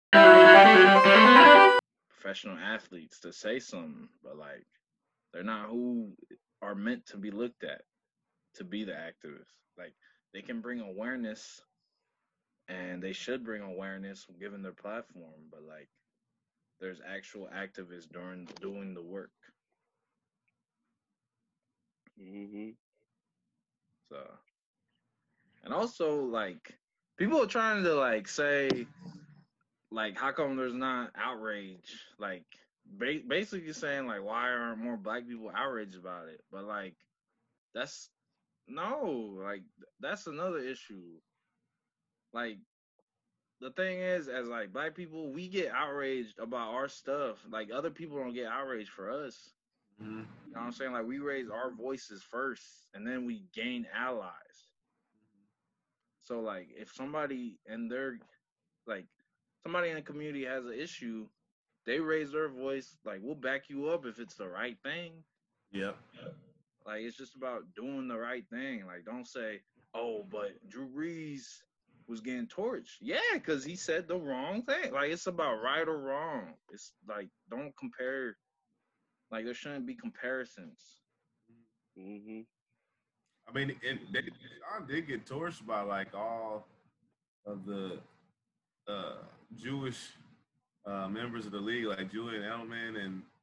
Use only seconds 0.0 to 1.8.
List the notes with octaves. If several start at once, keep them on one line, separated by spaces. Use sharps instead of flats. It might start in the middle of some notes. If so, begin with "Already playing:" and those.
G3 E4 E5
F#3
F#3
F#3
G3 G4 G5
A3
F#3
G3
C5 C6
G3
A3
B3
C4 E4 B4 B5
D4
G4